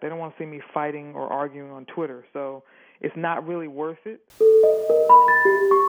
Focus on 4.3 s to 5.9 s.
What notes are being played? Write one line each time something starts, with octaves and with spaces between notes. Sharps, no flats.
A4
D#5
A#4
B5
A6
G4
C#6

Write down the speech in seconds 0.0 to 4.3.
They don't want to see me fighting or arguing on Twitter. So it's not really worth it.